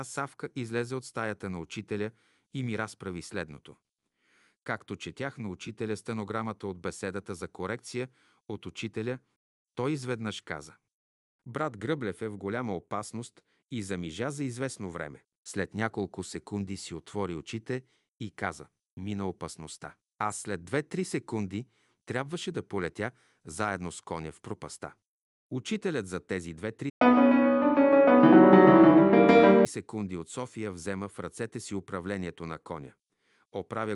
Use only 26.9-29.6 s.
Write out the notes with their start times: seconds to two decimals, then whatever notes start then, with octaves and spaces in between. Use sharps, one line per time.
27.01 B3
27.17 C#4
27.31 C#4
27.62 D4
27.77 C#4
27.93 C#4
28.07 B3
28.23 E3
28.32 F#3
28.43 G3
28.53 F#3
28.67 E3
28.83 E3
28.97 G3
29.13 A#3
29.29 A#3
29.43 G3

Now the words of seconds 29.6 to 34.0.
секунди от София взема в ръцете си управлението на коня. Оправя